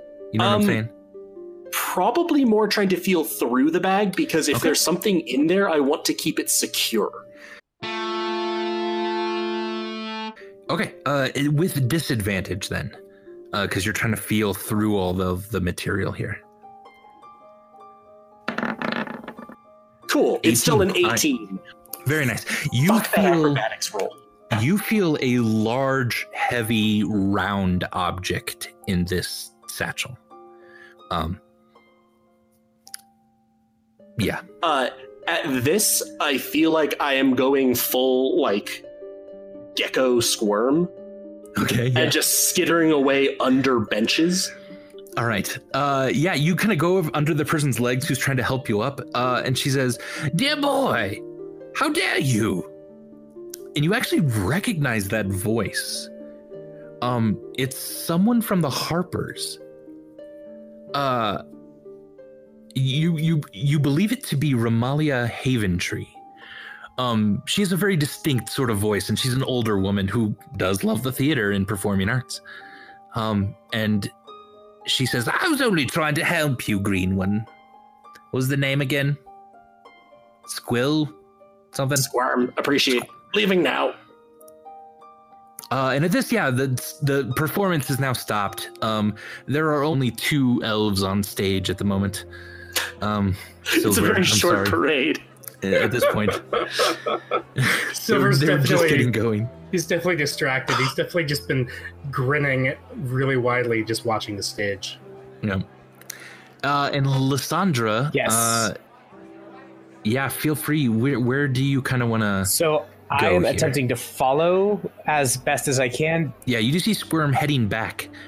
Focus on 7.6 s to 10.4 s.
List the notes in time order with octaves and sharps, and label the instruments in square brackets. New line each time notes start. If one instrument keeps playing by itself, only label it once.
[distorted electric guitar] A3 [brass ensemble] F4